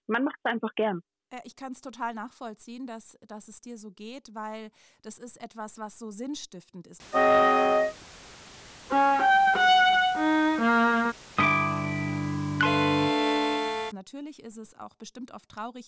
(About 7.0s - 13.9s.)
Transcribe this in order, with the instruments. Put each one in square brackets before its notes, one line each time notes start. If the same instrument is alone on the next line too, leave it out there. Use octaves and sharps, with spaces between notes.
[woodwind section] F#3 C4 G#4 D#5
[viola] C#4
G5
F#5
D#4
A#3
[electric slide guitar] G2 D3 E4 [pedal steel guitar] D6 D#6
[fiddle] A3 F5 [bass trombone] D4 [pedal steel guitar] B4 C6 F#6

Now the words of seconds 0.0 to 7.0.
Man macht es einfach gern. Äh, ich kann es total nachvollziehen, dass, dass es dir so geht, weil das ist etwas, was so sinnstiftend ist.